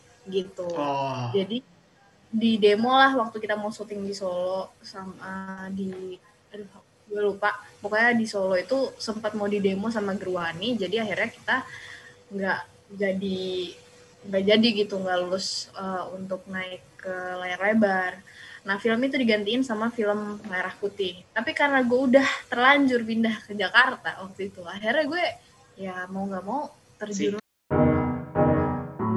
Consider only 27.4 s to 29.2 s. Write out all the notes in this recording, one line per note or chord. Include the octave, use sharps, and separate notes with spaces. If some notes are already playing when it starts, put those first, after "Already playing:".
F#1 E2 D#3
F#1 E2 D#3
A2 F#3